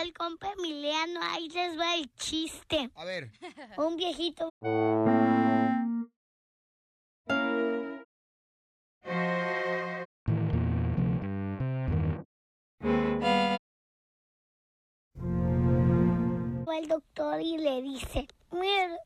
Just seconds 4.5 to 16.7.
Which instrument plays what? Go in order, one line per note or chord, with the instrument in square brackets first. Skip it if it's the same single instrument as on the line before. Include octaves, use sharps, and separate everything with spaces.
[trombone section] A2 [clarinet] F#5
[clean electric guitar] A#3 [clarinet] C4
[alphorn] A#3 [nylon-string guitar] C#4 [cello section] E4 A#4 [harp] F5
[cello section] F3 F#4 C5 D#5
[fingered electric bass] A2 D#3 E3
E2 A#2 A#3
D2 C3 F3 B3
G2
C3
E2 G2 D#3
[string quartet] D#2 G#3 C4 B4
G3 B3 F5
[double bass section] F1 A#1 F3 A#3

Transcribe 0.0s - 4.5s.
el compa Emiliano, ahí les va el chiste. A ver. Un viejito